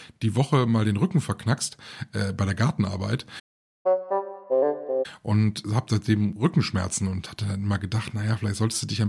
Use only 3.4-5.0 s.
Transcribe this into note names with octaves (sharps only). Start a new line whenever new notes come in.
F#3
G3
C3
D3
C3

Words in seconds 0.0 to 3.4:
die Woche mal den Rücken verknackst äh, bei der Gartenarbeit